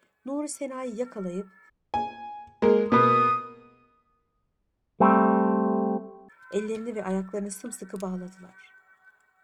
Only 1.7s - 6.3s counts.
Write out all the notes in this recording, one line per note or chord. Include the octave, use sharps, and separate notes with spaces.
G#5
G#3 A#3 A#4
B2 A#3 B3 D#6
G3 A3 C4